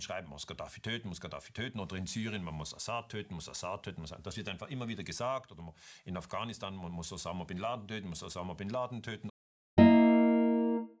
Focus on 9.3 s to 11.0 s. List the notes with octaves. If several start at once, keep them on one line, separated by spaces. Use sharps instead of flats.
A#3 E4 D#5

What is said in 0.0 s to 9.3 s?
schreiben, muss Gaddafi töten, muss Gaddafi töten, oder in Syrien, man muss Assad töten, muss Assad töten. Muss, das wird einfach immer wieder gesagt. Oder in Afghanistan, man muss Osama Bin Laden töten, muss Osama Bin Laden töten.